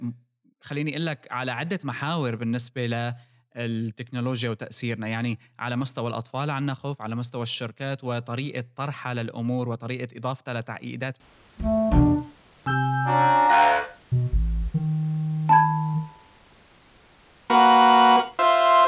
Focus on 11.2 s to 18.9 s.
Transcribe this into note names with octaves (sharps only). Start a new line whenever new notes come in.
E2 A3
E2 B2 D4
C3 G#5 E6 G6
C#4 D4 F#4 A#5
D2 F5 G5 F#6 A#6
B2
A1
D#3
A5 B5 G#6
A#3 F#4 B4
F4 C5 E5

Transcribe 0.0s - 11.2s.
خليني أقول لك على عدة محاور بالنسبة ل التكنولوجيا وتأثيرنا. يعني على مستوى الأطفال عنا خوف على مستوى الشركات وطريقة طرحها للأمور وطريقة إضافتها لتعقيدات